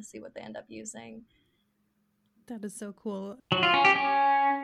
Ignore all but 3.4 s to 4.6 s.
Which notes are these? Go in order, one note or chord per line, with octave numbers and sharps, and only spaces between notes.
F#3
F4
C#4
G4
C#4